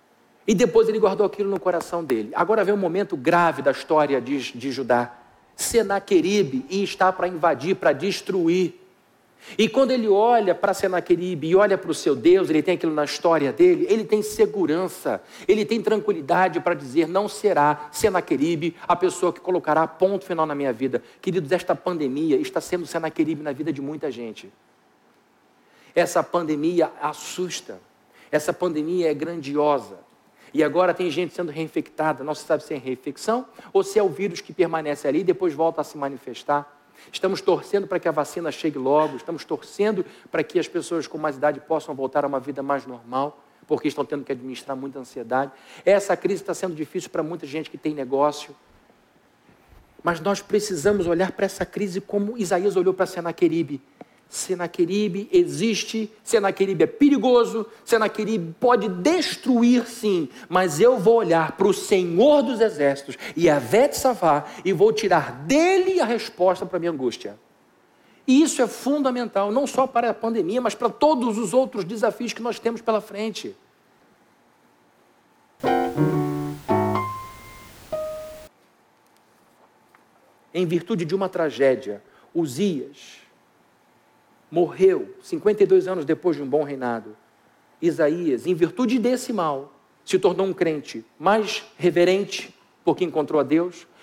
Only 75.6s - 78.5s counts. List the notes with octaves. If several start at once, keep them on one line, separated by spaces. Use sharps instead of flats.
C4 E4 F4 A#4 F#5 G5
D3 D#3 F#3
D3 F#4
G#2 F#4 E5 A5
C6
D#5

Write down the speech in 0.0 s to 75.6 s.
e depois ele guardou aquilo no coração dele. Agora vem um momento grave da história de, de Judá. Senaqueribe está para invadir, para destruir. E quando ele olha para Senaqueribe e olha para o seu Deus, ele tem aquilo na história dele, ele tem segurança, ele tem tranquilidade para dizer: não será Senaqueribe a pessoa que colocará ponto final na minha vida. Queridos, esta pandemia está sendo Senaqueribe na vida de muita gente. Essa pandemia assusta, essa pandemia é grandiosa. E agora tem gente sendo reinfectada, não se sabe se é reinfecção ou se é o vírus que permanece ali e depois volta a se manifestar. Estamos torcendo para que a vacina chegue logo, estamos torcendo para que as pessoas com mais idade possam voltar a uma vida mais normal, porque estão tendo que administrar muita ansiedade. Essa crise está sendo difícil para muita gente que tem negócio. Mas nós precisamos olhar para essa crise como Isaías olhou para Senaqueribe Senaqueribe existe, Senaqueribe é perigoso, Senaqueribe pode destruir sim, mas eu vou olhar para o Senhor dos Exércitos e a Vete Savá e vou tirar dele a resposta para a minha angústia. E isso é fundamental, não só para a pandemia, mas para todos os outros desafios que nós temos pela frente.